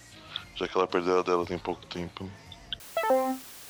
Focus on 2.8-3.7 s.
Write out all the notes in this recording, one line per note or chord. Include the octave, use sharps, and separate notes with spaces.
E5
A4
C4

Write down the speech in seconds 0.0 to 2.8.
Já que ela perdeu a dela tem pouco tempo.